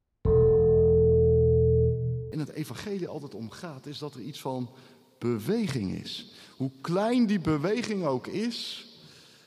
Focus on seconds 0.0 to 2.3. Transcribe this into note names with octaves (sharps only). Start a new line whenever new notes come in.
E1 A4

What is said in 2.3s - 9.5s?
in het evangelie altijd om gaat, is dat er iets van beweging is. Hoe klein die beweging ook is,